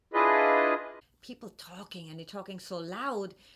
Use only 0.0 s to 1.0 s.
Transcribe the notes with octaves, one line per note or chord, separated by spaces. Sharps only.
D4 E4 F4 G#4 B4 D#5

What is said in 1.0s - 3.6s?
people talking and they're talking so loud